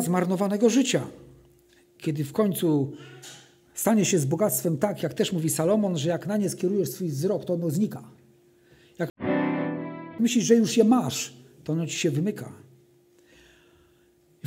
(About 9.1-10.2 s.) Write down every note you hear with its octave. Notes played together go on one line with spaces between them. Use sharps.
B2 E3 G3 C4 D4 F#4
E4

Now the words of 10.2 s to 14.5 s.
myślisz, że już je masz, to ono ci się wymyka. I